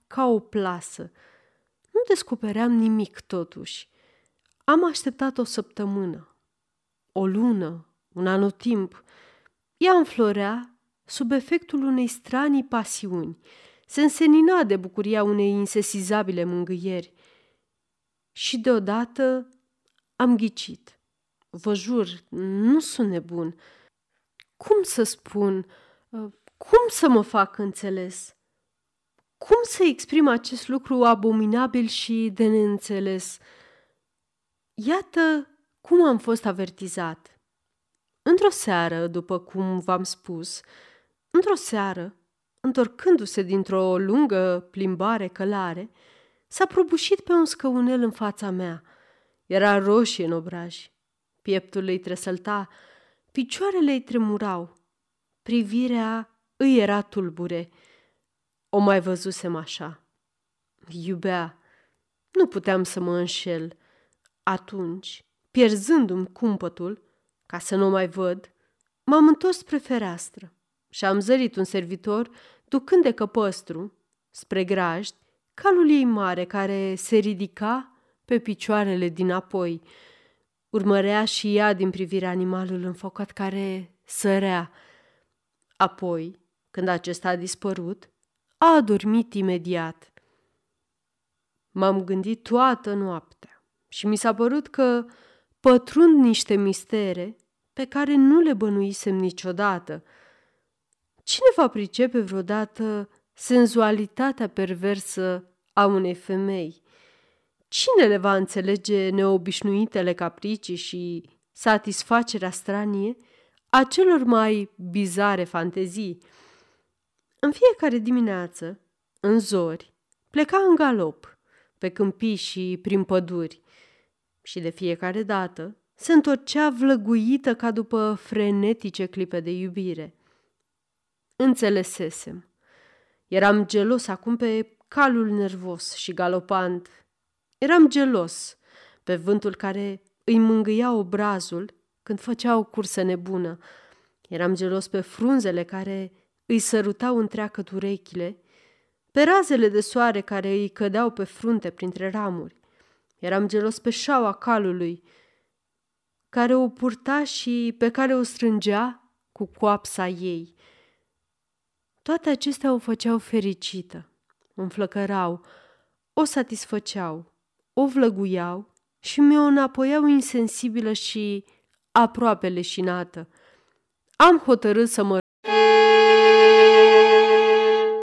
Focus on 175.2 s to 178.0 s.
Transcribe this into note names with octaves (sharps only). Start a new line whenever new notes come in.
A3 G#4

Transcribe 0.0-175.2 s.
ca o plasă. Nu descopeream nimic totuși. Am așteptat o săptămână, o lună, un anotimp. Ea înflorea sub efectul unei stranii pasiuni, se însenina de bucuria unei insesizabile mângâieri. Și deodată am ghicit. Vă jur, nu sunt nebun. Cum să spun? Cum să mă fac înțeles? Cum să exprim acest lucru abominabil și de neînțeles? Iată cum am fost avertizat. Într-o seară, după cum v-am spus, într-o seară, întorcându-se dintr-o lungă plimbare călare, s-a prăbușit pe un scăunel în fața mea. Era roșie în obraj. Pieptul îi tresălta, picioarele îi tremurau. Privirea îi era tulbure. O mai văzusem așa. Iubea. Nu puteam să mă înșel. Atunci, pierzându-mi cumpătul, ca să nu mai văd, m-am întors spre fereastră și am zărit un servitor ducând de căpăstru, spre grajd, calul ei mare care se ridica pe picioarele dinapoi. Urmărea și ea din privirea animalul înfocat care sărea. Apoi, când acesta a dispărut, a adormit imediat. M-am gândit toată noaptea și mi s-a părut că pătrund niște mistere pe care nu le bănuisem niciodată. Cine va pricepe vreodată senzualitatea perversă a unei femei. Cine le va înțelege neobișnuitele capricii și satisfacerea stranie a celor mai bizare fantezii? În fiecare dimineață, în zori, pleca în galop, pe câmpii și prin păduri, și de fiecare dată se întorcea vlăguită ca după frenetice clipe de iubire. Înțelesesem. Eram gelos acum pe calul nervos și galopant. Eram gelos pe vântul care îi mângâia obrazul când făcea o cursă nebună. Eram gelos pe frunzele care îi sărutau întreagă urechile, pe razele de soare care îi cădeau pe frunte printre ramuri. Eram gelos pe șaua calului, care o purta și pe care o strângea cu coapsa ei. Toate acestea o făceau fericită, o înflăcărau, o satisfăceau, o vlăguiau și mi-o înapoiau insensibilă și aproape leșinată. Am hotărât să mă